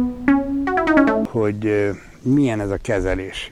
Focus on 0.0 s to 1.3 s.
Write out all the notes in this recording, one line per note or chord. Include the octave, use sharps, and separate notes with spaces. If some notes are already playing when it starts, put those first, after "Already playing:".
Already playing: B3
C#4
F#4
E4
D#4
C#4
A3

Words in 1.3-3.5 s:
hogy milyen ez a kezelés,